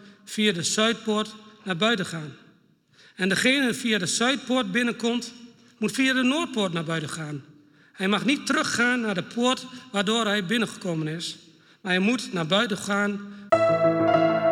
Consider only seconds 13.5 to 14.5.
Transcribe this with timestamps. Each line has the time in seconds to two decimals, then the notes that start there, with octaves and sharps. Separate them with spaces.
13.52 A2 E5
13.69 E3
13.84 E3
13.99 A2
14.08 F5
14.14 E3 E5
14.29 A3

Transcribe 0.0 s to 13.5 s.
via de Zuidpoort naar buiten gaan. En degene die via de Zuidpoort binnenkomt, moet via de Noordpoort naar buiten gaan. Hij mag niet teruggaan naar de poort waardoor hij binnengekomen is, maar hij moet naar buiten gaan